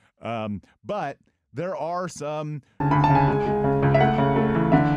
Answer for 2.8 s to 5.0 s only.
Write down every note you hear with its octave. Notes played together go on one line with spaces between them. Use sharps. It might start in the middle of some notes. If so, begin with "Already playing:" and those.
Already playing: D2 C#3 G#5 A5
D2 B5
A5
C#3
G#5
G#3
G#3
C#3
C#2
E5
A3 F#5
C#3
A3
E3
D3 E5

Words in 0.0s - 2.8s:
Um, but there are some